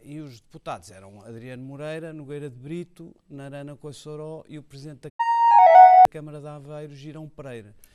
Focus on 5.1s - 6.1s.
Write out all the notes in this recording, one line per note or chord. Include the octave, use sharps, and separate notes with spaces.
A#5
G#5
F#5
E5
F#5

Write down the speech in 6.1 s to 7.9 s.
Câmara de Aveiro, Girão Pereira.